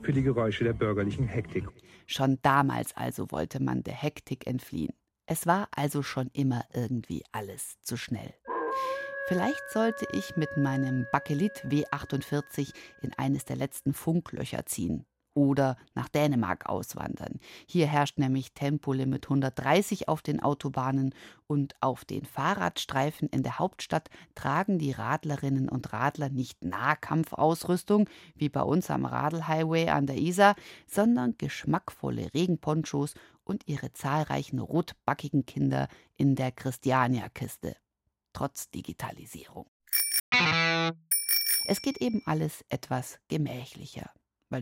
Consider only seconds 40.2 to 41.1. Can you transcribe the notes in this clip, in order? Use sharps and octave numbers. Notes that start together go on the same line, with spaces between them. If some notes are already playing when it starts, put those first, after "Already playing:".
B3
F3
D#3
E3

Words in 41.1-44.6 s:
Es geht eben alles etwas gemächlicher weil